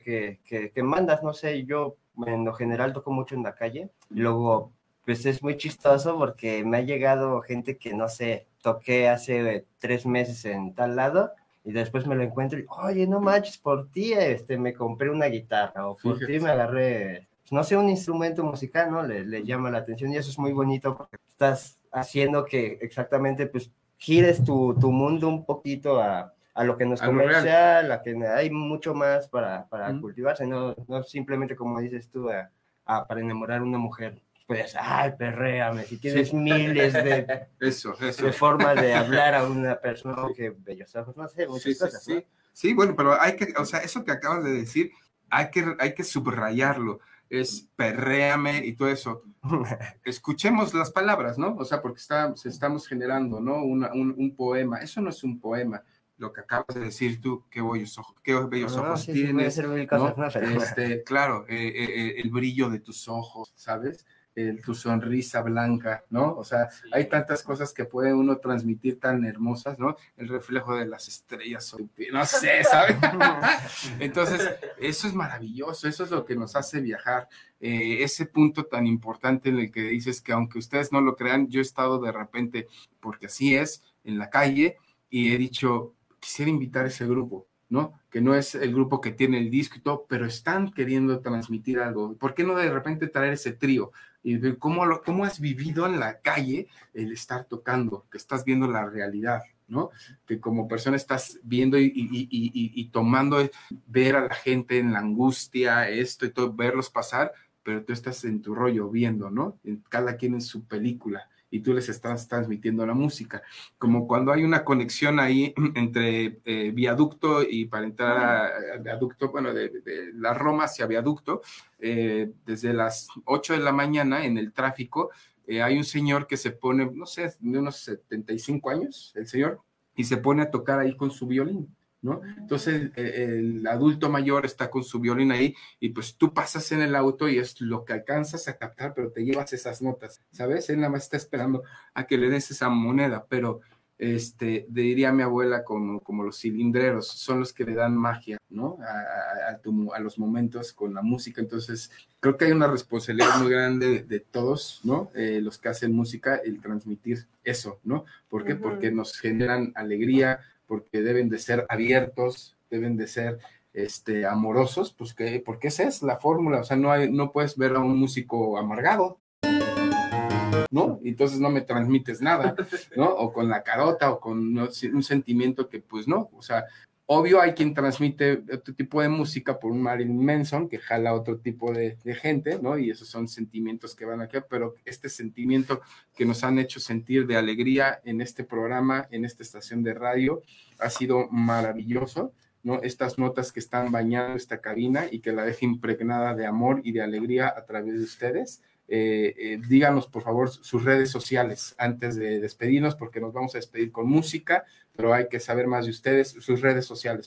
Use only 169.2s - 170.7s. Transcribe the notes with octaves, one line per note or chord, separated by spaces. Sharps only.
D4
C#5
D4
G#5
A#2
G#2
D#3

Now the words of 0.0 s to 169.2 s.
que, que, que mandas, no sé, yo en lo general toco mucho en la calle, luego pues es muy chistoso porque me ha llegado gente que no sé, toqué hace tres meses en tal lado y después me lo encuentro y, oye, no manches, por ti este, me compré una guitarra o por ti me agarré, pues, no sé, un instrumento musical, ¿no? Le, le, llama la atención y eso es muy bonito porque estás haciendo que exactamente, pues, gires tu, tu mundo un poquito a, a lo que nos comercial, a que hay mucho más para, para cultivarse, no, no simplemente como dices tú, a, para enamorar a una mujer pues, ay, perréame, si tienes miles de, eso, de formas de hablar a una persona que bellos ojos, no sé, muchas cosas. Sí, sí, bueno, pero hay que, o sea, eso que acabas de decir, hay que, hay que subrayarlo, es perréame y todo eso. Escuchemos las palabras, ¿no? O sea, porque está, estamos generando, ¿no? Una, un, poema, eso no es un poema, lo que acabas de decir tú, qué bellos ojos, qué bellos ojos tienes. este, claro, eh, eh, eh, el brillo de tus ojos, ¿sabes? Tu sonrisa blanca, ¿no? O sea, hay tantas cosas que puede uno transmitir tan hermosas, ¿no? El reflejo de las estrellas, no sé, ¿sabes? Entonces, eso es maravilloso, eso es lo que nos hace viajar. Eh, ese punto tan importante en el que dices que aunque ustedes no lo crean, yo he estado de repente, porque así es, en la calle y he dicho, quisiera invitar a ese grupo, ¿no? Que no es el grupo que tiene el disco y todo, pero están queriendo transmitir algo. ¿Por qué no de repente traer ese trío? Y cómo, lo, cómo has vivido en la calle el estar tocando, que estás viendo la realidad, ¿no? Que como persona estás viendo y, y, y, y, tomando, ver a la gente en la angustia, esto y todo, verlos pasar, pero tú estás en tu rollo viendo, ¿no? Cada quien en su película y tú les estás transmitiendo la música. Como cuando hay una conexión ahí entre eh, viaducto y para entrar a, viaducto, bueno, de, la Roma hacia viaducto, eh, desde las 8 de la mañana en el tráfico, eh, hay un señor que se pone, no sé, de unos 75 años, el señor, y se pone a tocar ahí con su violín. Entonces el, adulto mayor está con su violín ahí y pues tú pasas en el auto y es lo que alcanzas a captar, pero te llevas esas notas, ¿sabes? Él nada más está esperando a que le des esa moneda, pero este, diría mi abuela como, como los cilindreros, son los que le dan magia, ¿no? A, los momentos con la música, entonces creo que hay una responsabilidad muy grande de, todos, ¿no? Eh, los que hacen música, el transmitir eso, ¿no? ¿Por qué? Porque nos generan alegría, porque deben de ser abiertos, deben de ser este, amorosos, pues que, porque esa es la fórmula, o sea, no, hay, no puedes ver a un músico amargado,